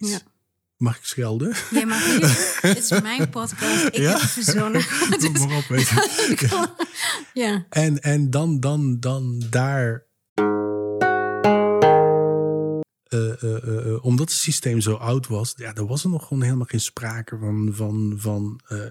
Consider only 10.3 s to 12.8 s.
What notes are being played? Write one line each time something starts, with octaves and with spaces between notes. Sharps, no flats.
G#2
F#4
G#3
D#3